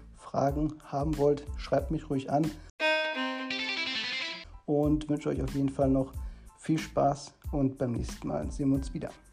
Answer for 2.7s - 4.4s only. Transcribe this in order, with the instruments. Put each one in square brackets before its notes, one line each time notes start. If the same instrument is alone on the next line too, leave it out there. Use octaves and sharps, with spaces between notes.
[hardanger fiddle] D#4
C4
[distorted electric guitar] G4
A4
G4
E4
C4
A3
B3
C4
E4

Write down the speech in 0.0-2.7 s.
Fragen haben wollt, schreibt mich ruhig an